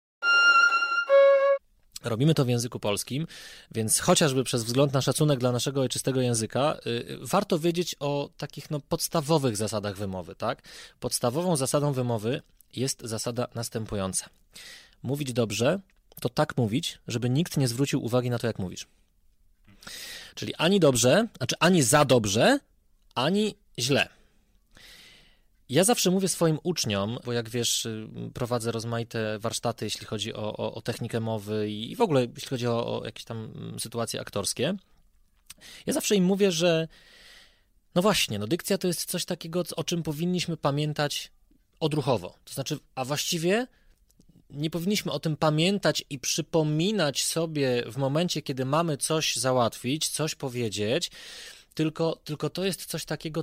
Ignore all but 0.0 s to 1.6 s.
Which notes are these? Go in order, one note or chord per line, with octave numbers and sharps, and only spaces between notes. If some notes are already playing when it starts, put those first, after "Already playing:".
F6
F6
C#5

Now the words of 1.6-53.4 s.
Robimy to w języku polskim, więc chociażby przez wzgląd na szacunek dla naszego ojczystego języka, yy, warto wiedzieć o takich no, podstawowych zasadach wymowy, tak? Podstawową zasadą wymowy jest zasada następująca. Mówić dobrze to tak mówić, żeby nikt nie zwrócił uwagi na to, jak mówisz. Czyli ani dobrze, znaczy ani za dobrze, ani źle. Ja zawsze mówię swoim uczniom, bo jak wiesz, y, prowadzę rozmaite warsztaty, jeśli chodzi o, o, o technikę mowy i w ogóle jeśli chodzi o, o jakieś tam mm, sytuacje aktorskie. Ja zawsze im mówię, że no właśnie, no dykcja to jest coś takiego, o czym powinniśmy pamiętać odruchowo. To znaczy, a właściwie nie powinniśmy o tym pamiętać i przypominać sobie w momencie, kiedy mamy coś załatwić, coś powiedzieć, tylko, tylko to jest coś takiego,